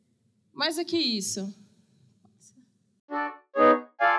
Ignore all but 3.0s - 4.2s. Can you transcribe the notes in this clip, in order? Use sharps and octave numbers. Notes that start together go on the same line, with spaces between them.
D4 F#4 A4 D5
B3 D#4 G#4 C#5
F4 A4 D5 F5 G#5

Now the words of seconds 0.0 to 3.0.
Mais do que isso. Nossa,